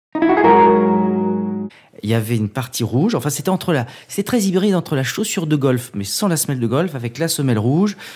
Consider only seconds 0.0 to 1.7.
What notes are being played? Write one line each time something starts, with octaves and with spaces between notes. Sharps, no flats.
D#4
E4
F#4
G#4
G#2 F#3 F#4 A#4